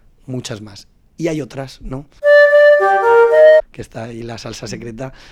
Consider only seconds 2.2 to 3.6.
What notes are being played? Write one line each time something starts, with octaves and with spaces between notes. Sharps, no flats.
D5
D5
G4
A#4
D#5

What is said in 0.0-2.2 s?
muchas más. Y hay otras, ¿no?